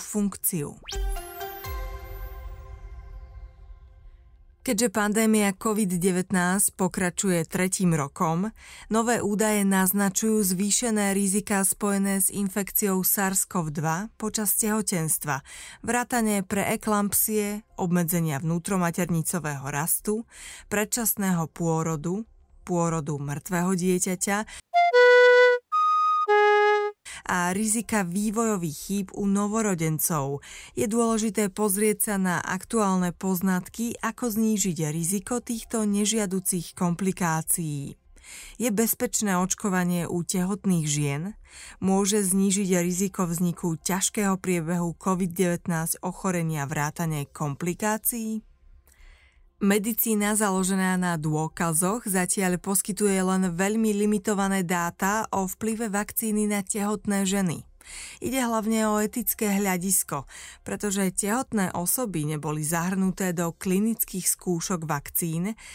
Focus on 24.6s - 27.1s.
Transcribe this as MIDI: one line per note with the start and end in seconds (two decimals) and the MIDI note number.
24.74 24.89 77
24.92 25.54 71
25.72 26.24 87
26.28 26.87 68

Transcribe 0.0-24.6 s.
funkciu. Keďže pandémia COVID-19 pokračuje tretím rokom, nové údaje naznačujú zvýšené rizika spojené s infekciou SARS-CoV-2 počas tehotenstva, vrátane pre eklampsie, obmedzenia vnútromaternicového rastu, predčasného pôrodu, pôrodu mŕtvého dieťaťa